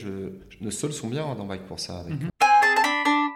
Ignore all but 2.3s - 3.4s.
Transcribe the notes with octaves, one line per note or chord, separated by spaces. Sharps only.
C4 G#5
G#4 A5
A5
D4 B5
D4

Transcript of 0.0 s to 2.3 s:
Je, nos sols sont bien dans Bike pour ça, avec Mhm.